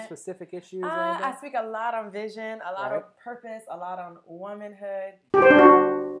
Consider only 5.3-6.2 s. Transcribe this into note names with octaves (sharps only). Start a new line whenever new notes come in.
G4
C5
D4
F#4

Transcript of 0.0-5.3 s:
specific issues, or Uh, I speak a lot on vision, a lot Right. of purpose, a lot on womanhood.